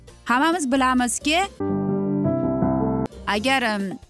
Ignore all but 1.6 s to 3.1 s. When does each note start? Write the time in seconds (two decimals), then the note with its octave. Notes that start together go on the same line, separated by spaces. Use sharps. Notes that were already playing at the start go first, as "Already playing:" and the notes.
Already playing: G2 G4
1.69 G1
1.88 G3
2.06 D3
2.24 C3 E4
2.43 C2
2.62 C2
2.80 A3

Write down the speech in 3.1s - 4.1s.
agar